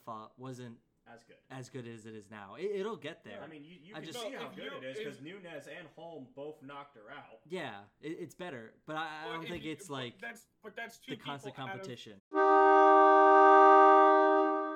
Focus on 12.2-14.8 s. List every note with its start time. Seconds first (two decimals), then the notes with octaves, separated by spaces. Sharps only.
12.34 D#4 G4